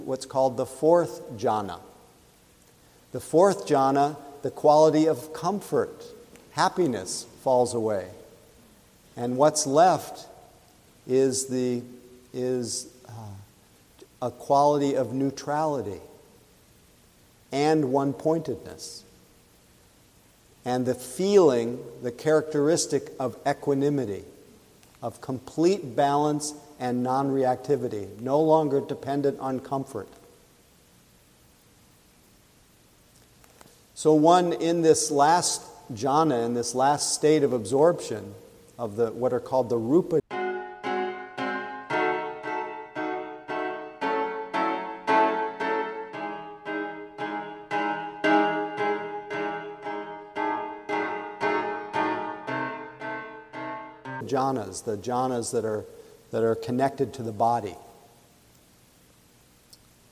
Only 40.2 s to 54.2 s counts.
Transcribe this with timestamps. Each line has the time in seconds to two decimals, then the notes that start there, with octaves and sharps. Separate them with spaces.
40.31 G#3 C4 F#4
40.84 G#3 C4 F#4
41.38 G#3 C4 F#4
41.90 D#3 A3 D#4 F#4 A4
42.43 D#3 A3 D#4 F#4 A4
42.95 D#3 A3 D#4 F#4 A4
43.48 D#3 A3 D#4 F#4 A4
44.01 F#3 A3 C#4 E4 A4
44.54 F#3 A3 C#4 E4 A4
45.07 F#3 A3 C#4 E4 A4
45.60 F#3 A3 C#4 E4 A4
46.13 E3 G#3 D#4 G#4
46.65 E3 G#3 D#4 G#4
47.18 E3 G#3 D#4 G#4
47.71 E3 G#3 D#4 G#4
48.24 E3 G#3 D#4 G#4
48.77 E3 G#3 D#4 G#4
49.30 E3 G#3 D#4 G#4
49.83 E3 G#3 D#4 G#4
50.36 A2 F#3 A3 D#4 G#4
50.89 A2 F#3 A3 D#4 G#4
51.41 A2 F#3 A3 D#4 G#4
51.93 A2 F#3 A3 D#4 G#4
52.47 C3 D#3 A3 C4
53.00 C3 D#3 A3 C4
53.53 C3 D#3 A3 C4
54.05 C3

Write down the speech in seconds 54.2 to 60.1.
jhanas, the jhanas that are, that are connected to the body.